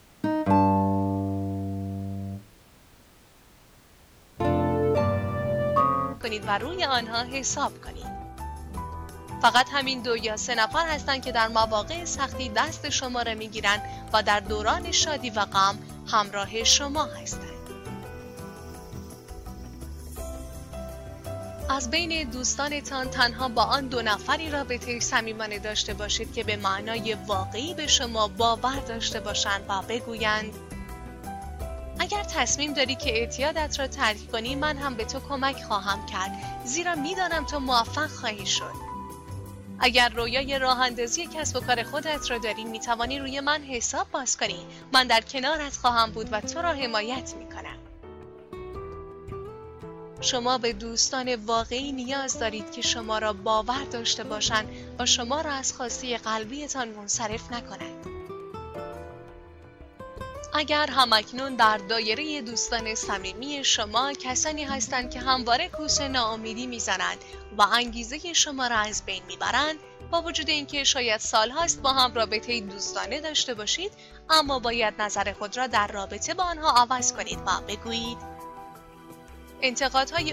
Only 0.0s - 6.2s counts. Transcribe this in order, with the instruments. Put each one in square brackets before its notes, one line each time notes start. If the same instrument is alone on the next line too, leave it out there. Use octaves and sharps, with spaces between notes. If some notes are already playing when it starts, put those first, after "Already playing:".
[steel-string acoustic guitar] D#4
G2 A5
[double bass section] F1 [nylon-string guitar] D4 F4 [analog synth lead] A4
[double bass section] F1 [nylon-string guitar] G2 A#2 A5 [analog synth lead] D5
[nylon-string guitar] F2 C#3 C4 [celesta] C#6 D#6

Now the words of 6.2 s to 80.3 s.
کنید و روی آنها حساب کنید. فقط همین دو یا سه نفر هستند که در مواقع سختی دست شما را می گیرند و در دوران شادی و غم همراه شما هستند. از بین دوستانتان تنها با آن دو نفری رابطه صمیمانه داشته باشید که به معنای واقعی به شما باور داشته باشند و بگویند اگر تصمیم داری که اعتیادت را ترک کنی من هم به تو کمک خواهم کرد. زیرا می‌دانم تو موفق خواهی شد. اگر رویای راه اندازی کسب و کار خودت را داری می توانی روی من حساب باز کنی. من در کنارت خواهم بود و تو را حمایت می کنم شما به دوستان واقعی نیاز دارید که شما را باور داشته باشند و شما را از خواسته قلبیتان منصرف نکنند. اگر همکنون در دایره دوستان صمیمی شما کسانی هستند که همواره کوس ناامیدی می‌زنند و انگیزه شما را از بین می‌برند با وجود اینکه شاید سالهاست با هم رابطه دوستانه داشته باشید اما باید نظر خود را در رابطه با آنها عوض کنید و بگویید. انتقادهای